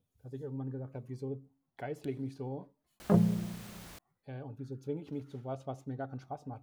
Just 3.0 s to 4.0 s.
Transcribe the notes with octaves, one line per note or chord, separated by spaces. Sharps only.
A#2 F3 G#3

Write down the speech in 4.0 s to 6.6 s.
äh, und wieso zwinge ich mich zu was, was mir gar keinen Spaß macht.